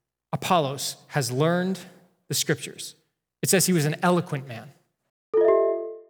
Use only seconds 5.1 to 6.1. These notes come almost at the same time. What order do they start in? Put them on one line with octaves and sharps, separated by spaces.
A4 F4 D#5 E5 G4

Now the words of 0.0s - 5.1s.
Apollos has learned the scriptures. It says he was an eloquent man,